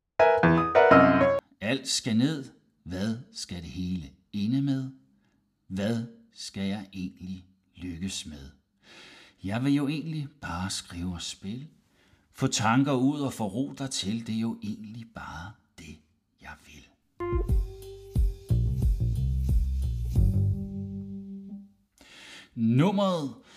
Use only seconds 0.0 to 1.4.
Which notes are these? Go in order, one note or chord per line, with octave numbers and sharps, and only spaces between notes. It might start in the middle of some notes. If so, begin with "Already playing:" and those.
A#4 B4 E5 G#5
E2
D#6
A#4 B4 D5 E5 F#5
C2 F#2 C3 D#5 E6 F6
C#5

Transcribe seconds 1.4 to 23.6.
alt skal ned. Hvad skal det hele ende med? Hvad skal jeg egentlig lykkes med? Jeg vil jo egentlig bare skrive og spille. Få tanker ud og få ro dertil, det er jo egentlig bare det, jeg vil. Nummeret